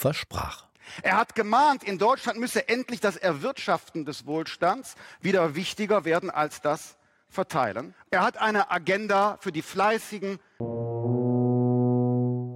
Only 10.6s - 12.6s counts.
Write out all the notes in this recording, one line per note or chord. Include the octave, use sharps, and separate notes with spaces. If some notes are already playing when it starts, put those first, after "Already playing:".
Already playing: A#2
B2